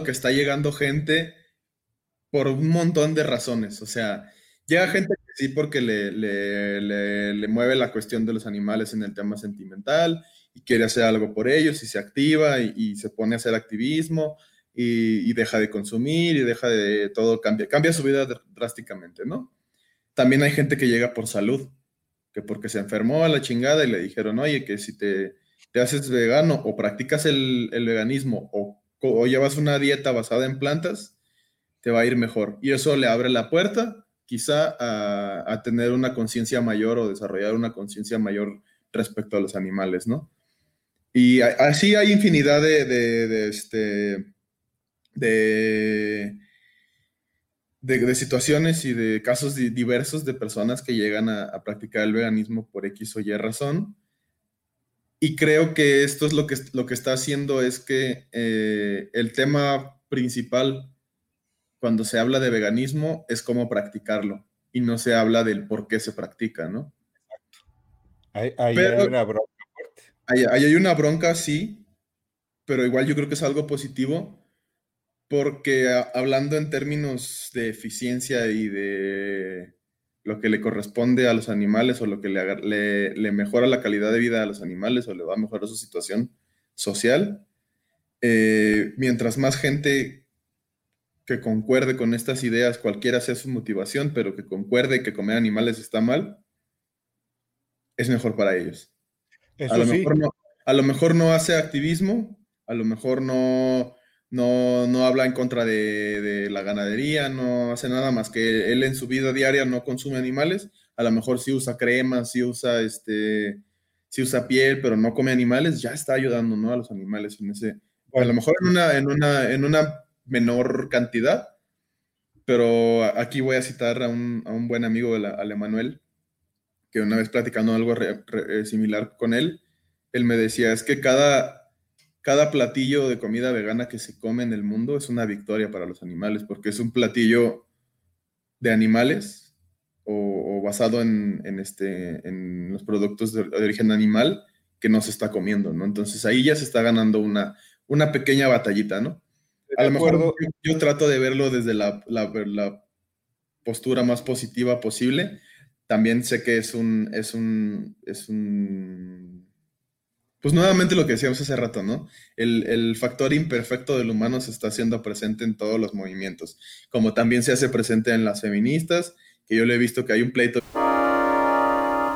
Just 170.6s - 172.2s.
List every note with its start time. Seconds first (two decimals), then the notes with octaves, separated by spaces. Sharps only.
170.75 C#4 D#4 F4 G#4 A#4 D5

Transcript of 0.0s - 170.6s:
que está llegando gente por un montón de razones. O sea, llega gente que sí porque le, le, mueve la cuestión de los animales en el tema sentimental y quiere hacer algo por ellos y se activa y, se pone a hacer activismo y, y, deja de consumir y deja de todo, cambia, cambia su vida drásticamente, ¿no? También hay gente que llega por salud, que porque se enfermó a la chingada y le dijeron, oye, que si te, te haces vegano o practicas el, veganismo o, llevas una dieta basada en plantas, te va a ir mejor. Y eso le abre la puerta quizá a, tener una conciencia mayor o desarrollar una conciencia mayor respecto a los animales, ¿no? Y así hay infinidad de, de este, de de, situaciones y de casos diversos de personas que llegan a, practicar el veganismo por X o Y razón. Y creo que esto es lo que, lo que está haciendo es que eh, el tema principal cuando se habla de veganismo es cómo practicarlo y no se habla del por qué se practica, ¿no? Hay, hay una bronca fuerte. Hay, hay una bronca, sí, pero igual yo creo que es algo positivo porque hablando en términos de eficiencia y de lo que le corresponde a los animales o lo que le, mejora la calidad de vida a los animales o le va a mejorar su situación social, eh, mientras más gente que concuerde con estas ideas, cualquiera sea su motivación, pero que concuerde que comer animales está mal, es mejor para ellos. a, lo mejor no, a lo mejor no hace activismo, a lo mejor no no, no habla en contra de, la ganadería, no hace nada más que él en su vida diaria no consume animales, a lo mejor sí usa crema, sí usa este, sí usa piel, pero no come animales, ya está ayudando, ¿no? A los animales en ese, a lo mejor en una, en una, en una menor cantidad, pero aquí voy a citar a un, buen amigo, al Emanuel, que una vez platicando algo similar con él, él me decía, es que cada, cada platillo de comida vegana que se come en el mundo es una victoria para los animales, porque es un platillo de animales o, basado en, este, en los productos de, origen animal que no se está comiendo, ¿no? Entonces ahí ya se está ganando una, una pequeña batallita, ¿no? A lo mejor yo, trato de verlo desde la, la, postura más positiva posible. También sé que es un, es un, es un pues nuevamente lo que decíamos hace rato, ¿no? El, factor imperfecto del humano se está haciendo presente en todos los movimientos, como también se hace presente en las feministas, que yo le he visto que hay un pleito